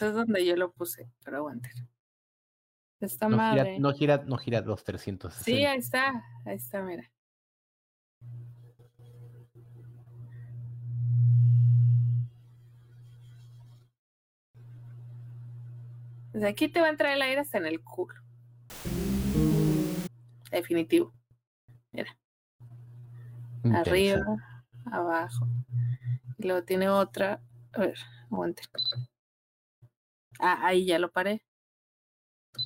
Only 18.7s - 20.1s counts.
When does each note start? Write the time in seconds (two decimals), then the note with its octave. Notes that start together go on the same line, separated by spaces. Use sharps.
18.85 C2 F3
18.97 C2 G3
19.10 G3
19.18 C2 G#3
19.34 D#3 A3
19.51 D#3 G#3
19.68 F#3 G3
19.85 F3